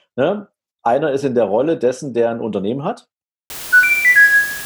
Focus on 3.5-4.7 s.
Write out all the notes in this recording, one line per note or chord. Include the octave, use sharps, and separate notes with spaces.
F#6
D7
D7
B6
G#6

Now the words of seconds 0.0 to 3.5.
Ne? Einer ist in der Rolle dessen, der ein Unternehmen hat